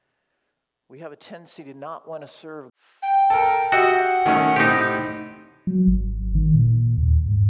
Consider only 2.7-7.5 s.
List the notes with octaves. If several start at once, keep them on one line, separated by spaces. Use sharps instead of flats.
G5
A4 A#4
F#4 G4 D#5 E5 F#5
D#3 A3 C#4
A2 C3 D#4 G4
F#3
G#1
D#3
A#2
D#2
G#2